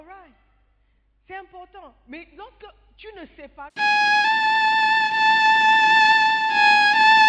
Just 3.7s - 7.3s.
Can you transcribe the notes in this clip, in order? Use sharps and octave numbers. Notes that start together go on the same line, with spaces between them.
G#5
A5
A5
G#5
A5